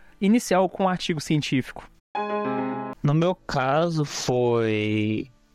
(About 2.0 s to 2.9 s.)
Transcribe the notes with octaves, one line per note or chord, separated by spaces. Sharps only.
G#3 G#5
G#3
C3
C3
C3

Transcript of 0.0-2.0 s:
inicial com o um artigo científico.